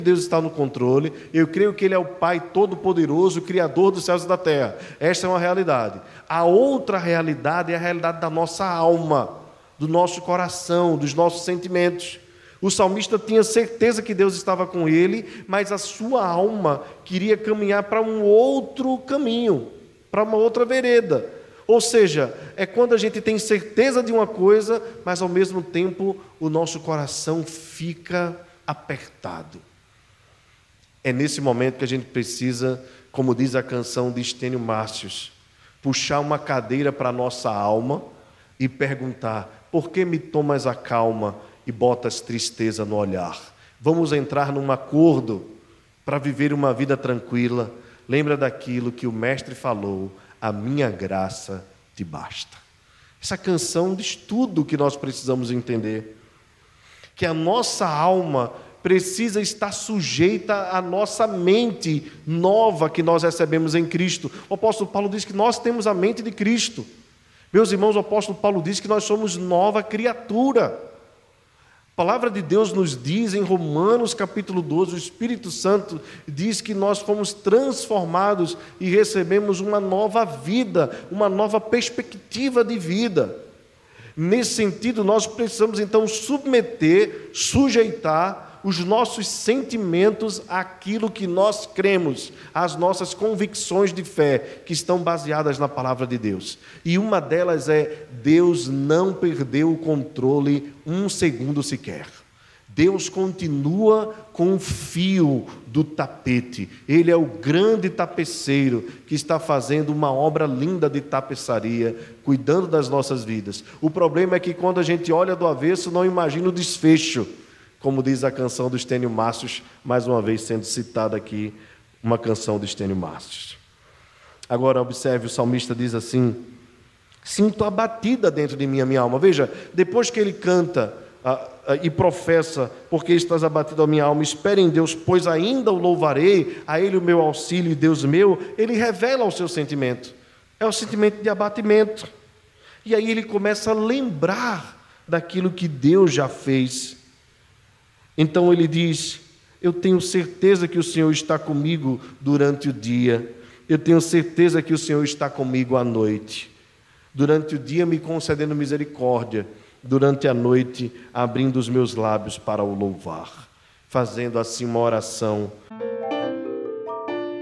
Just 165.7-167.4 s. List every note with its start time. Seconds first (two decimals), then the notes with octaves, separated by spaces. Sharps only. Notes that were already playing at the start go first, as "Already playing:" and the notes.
Already playing: A3
165.79 A#3 C5
166.01 E5 G5
166.11 D4
166.22 C4 E4
166.44 G4 A#4
166.65 A4
166.86 E5 A#5 D6
167.08 D4 F4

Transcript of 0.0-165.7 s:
Deus está no controle, eu creio que Ele é o Pai Todo-Poderoso, Criador dos céus e da terra. Esta é uma realidade. A outra realidade é a realidade da nossa alma, do nosso coração, dos nossos sentimentos. O salmista tinha certeza que Deus estava com ele, mas a sua alma queria caminhar para um outro caminho, para uma outra vereda. Ou seja, é quando a gente tem certeza de uma coisa, mas ao mesmo tempo o nosso coração fica apertado. É nesse momento que a gente precisa, como diz a canção de Estênio Márcios, puxar uma cadeira para a nossa alma e perguntar: por que me tomas a calma e botas tristeza no olhar? Vamos entrar num acordo para viver uma vida tranquila. Lembra daquilo que o Mestre falou a minha graça te basta. Essa canção diz tudo o que nós precisamos entender. Que a nossa alma precisa estar sujeita à nossa mente nova que nós recebemos em Cristo. O apóstolo Paulo diz que nós temos a mente de Cristo. Meus irmãos, o apóstolo Paulo diz que nós somos nova criatura. A palavra de Deus nos diz em Romanos capítulo 12, o Espírito Santo diz que nós fomos transformados e recebemos uma nova vida, uma nova perspectiva de vida. Nesse sentido, nós precisamos então submeter, sujeitar os nossos sentimentos àquilo que nós cremos, às nossas convicções de fé, que estão baseadas na palavra de Deus. E uma delas é: Deus não perdeu o controle um segundo sequer. Deus continua com o fio do tapete. Ele é o grande tapeceiro que está fazendo uma obra linda de tapeçaria, cuidando das nossas vidas. O problema é que quando a gente olha do avesso, não imagina o desfecho como diz a canção do Estênio Márcios, mais uma vez sendo citada aqui, uma canção do Estênio Márcios. Agora observe, o salmista diz assim: Sinto abatida dentro de mim a minha alma. Veja, depois que ele canta ah, ah, e professa, porque estás abatido a minha alma, espere em Deus, pois ainda o louvarei, a Ele o meu auxílio, Deus meu, ele revela o seu sentimento. É o sentimento de abatimento. E aí ele começa a lembrar daquilo que Deus já fez. Então ele diz: Eu tenho certeza que o Senhor está comigo durante o dia, eu tenho certeza que o Senhor está comigo à noite. Durante o dia, me concedendo misericórdia, durante a noite, abrindo os meus lábios para o louvar, fazendo assim uma oração